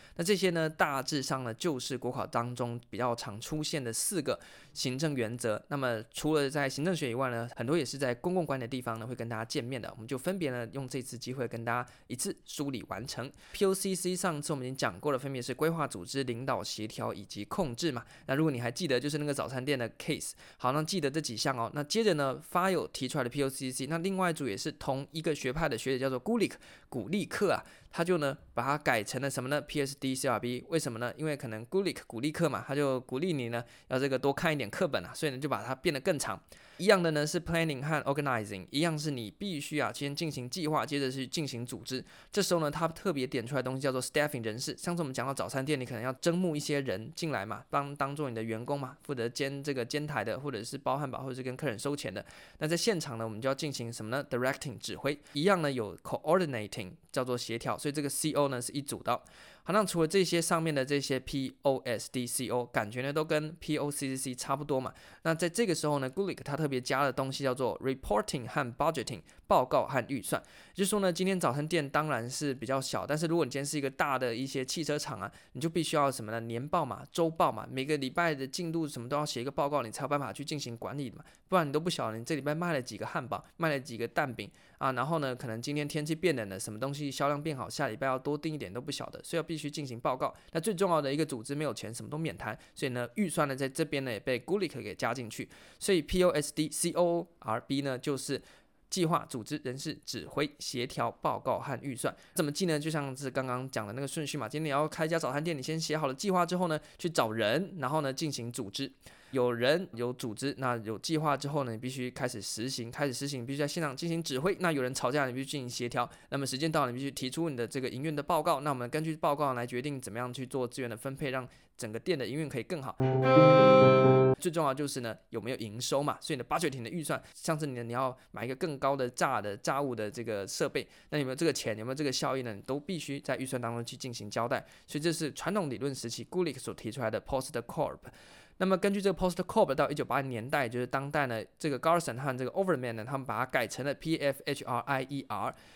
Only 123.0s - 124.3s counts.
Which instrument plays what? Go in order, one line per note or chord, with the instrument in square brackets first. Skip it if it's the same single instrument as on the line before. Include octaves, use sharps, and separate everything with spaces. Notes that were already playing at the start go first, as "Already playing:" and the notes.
Already playing: [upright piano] C3
C3
[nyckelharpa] C4
[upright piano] D#3
G3
C3
C3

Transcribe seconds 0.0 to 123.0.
那这些呢，大致上呢，就是国考当中比较常出现的四个行政原则。那么除了在行政学以外呢，很多也也是在公共管理的地方呢，会跟大家见面的。我们就分别呢，用这次机会跟大家一次梳理完成。POCC 上次我们已经讲过了，分别是规划、组织、领导、协调以及控制嘛。那如果你还记得，就是那个早餐店的 case。好，那记得这几项哦。那接着呢，Fayol 提出来的 POCC，那另外一组也是同一个学派的学者叫做 Gulick 古利克啊，他就呢把它改成了什么呢？PSD-CRB。为什么呢？因为可能 Gulick 鼓励课嘛，他就鼓励你呢要这个多看一点课本啊，所以呢就把它变得更长。一样的呢是 Planning。和 organizing 一样，是你必须啊先进行计划，接着去进行组织。这时候呢，他特别点出来的东西叫做 staffing 人事。上次我们讲到早餐店，你可能要征募一些人进来嘛，帮当做你的员工嘛，负责兼这个兼台的，或者是包汉堡，或者是跟客人收钱的。那在现场呢，我们就要进行什么呢？directing 指挥，一样呢有 coordinating 叫做协调，所以这个 CO 呢是一组的。好，那除了这些上面的这些 P O S D C O，感觉呢都跟 P O C C C 差不多嘛。那在这个时候呢，Gulick 他特别加的东西叫做 reporting 和 budgeting 报告和预算。就是说呢，今天早餐店当然是比较小，但是如果你今天是一个大的一些汽车厂啊，你就必须要什么呢？年报嘛，周报嘛，每个礼拜的进度什么都要写一个报告，你才有办法去进行管理嘛。不然你都不晓得你这礼拜卖了几个汉堡，卖了几个蛋饼啊，然后呢，可能今天天气变冷了，什么东西销量变好，下礼拜要多订一点都不晓得，所以要必须进行报告。那最重要的一个组织没有钱，什么都免谈。所以呢，预算呢在这边呢也被 Gulick 给加进去。所以 POSDCORB 呢就是 计划、组织、人事、指挥、协调、报告和预算。怎么记呢？就像是刚刚讲的那个顺序嘛。今天你要开一家早餐店，你先写好了计划之后呢，去找人，然后呢进行组织。有人有组织，那有计划之后呢，你必须开始实行，开始实行，必须在现场进行指挥。那有人吵架，你必须进行协调。那么时间到了，你必须提出你的这个营运的报告。那我们根据报告来决定怎么样去做资源的分配，让整个店的营运可以更好。